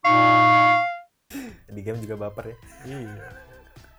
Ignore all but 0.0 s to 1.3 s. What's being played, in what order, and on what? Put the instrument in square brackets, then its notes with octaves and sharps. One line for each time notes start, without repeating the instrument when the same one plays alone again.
[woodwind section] A#2 D#4 C#6 [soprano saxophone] F5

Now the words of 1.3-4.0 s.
Di game juga baper ya. iya.